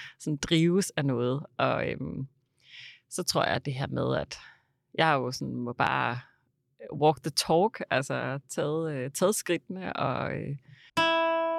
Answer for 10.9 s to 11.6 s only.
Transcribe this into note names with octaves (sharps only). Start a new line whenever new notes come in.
E4